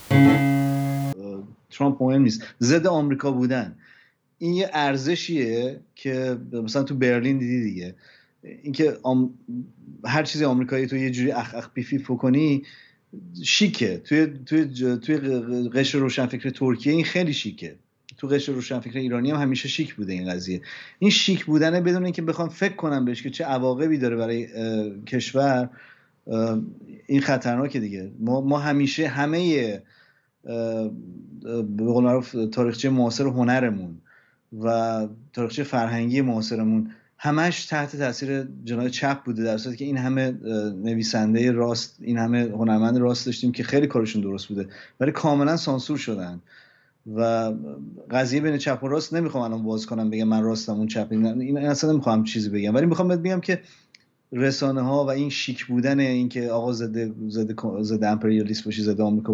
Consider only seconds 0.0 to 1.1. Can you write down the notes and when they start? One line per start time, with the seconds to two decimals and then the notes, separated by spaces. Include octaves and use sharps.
0.11 C#3
0.25 D3
0.29 C#3